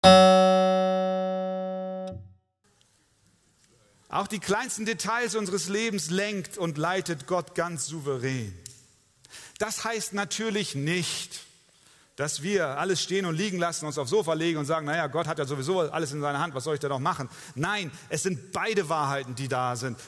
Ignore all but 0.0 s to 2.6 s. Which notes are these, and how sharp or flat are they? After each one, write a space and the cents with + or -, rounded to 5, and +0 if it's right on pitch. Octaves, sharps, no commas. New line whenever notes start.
F#3 +20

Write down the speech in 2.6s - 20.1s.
Auch die kleinsten Details unseres Lebens lenkt und leitet Gott ganz souverän. Das heißt natürlich nicht, dass wir alles stehen und liegen lassen, uns aufs Sofa legen und sagen, naja, Gott hat ja sowieso alles in seiner Hand, was soll ich da noch machen? Nein, es sind beide Wahrheiten, die da sind.